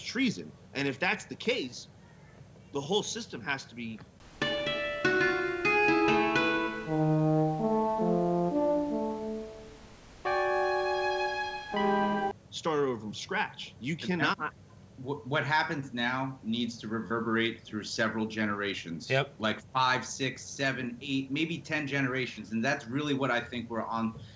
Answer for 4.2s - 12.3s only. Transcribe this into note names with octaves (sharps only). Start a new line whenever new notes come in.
D5
E5
F#4
F4
G#4
E4
A3
B4
D#3
A3
F3
D4
A3
F#4 D5 G5 G#5
G#3 G4 G5 B5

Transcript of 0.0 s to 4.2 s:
treason. And if that's the case, the whole system has to be